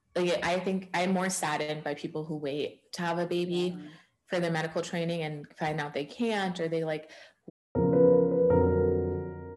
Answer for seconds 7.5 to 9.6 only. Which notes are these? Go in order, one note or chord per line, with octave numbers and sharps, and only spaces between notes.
E2 C#3 F3 A#4
B4
A#4
B4
F2 D3 F#3 A#4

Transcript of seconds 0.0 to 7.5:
like I think I'm more saddened by people who wait to have a baby mm-hmm. for their medical training and find out they can't or they like